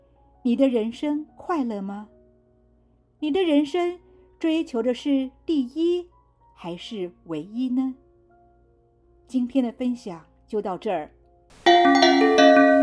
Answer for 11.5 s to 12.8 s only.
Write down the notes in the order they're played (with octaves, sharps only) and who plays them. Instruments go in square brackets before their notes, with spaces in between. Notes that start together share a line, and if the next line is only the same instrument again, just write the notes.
[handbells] F4 F5 G5
C#4
G5
F4 E5 F#5
A4
C#4 D#5 F5
C#4